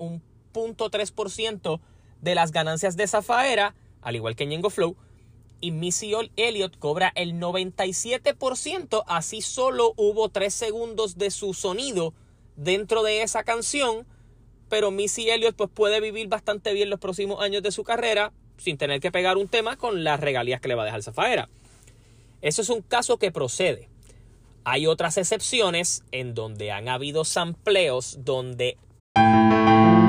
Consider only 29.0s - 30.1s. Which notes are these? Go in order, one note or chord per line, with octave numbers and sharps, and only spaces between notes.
A2 G5
A2
A3
A2 G5
F3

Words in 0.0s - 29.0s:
un .3% de las ganancias de Zafaera, al igual que Ñengo Flow. Y Missy Elliott cobra el 97%, así solo hubo 3 segundos de su sonido dentro de esa canción pero Missy Elliott pues puede vivir bastante bien los próximos años de su carrera sin tener que pegar un tema con las regalías que le va a dejar Zafaera. Eso es un caso que procede. Hay otras excepciones en donde han habido sampleos donde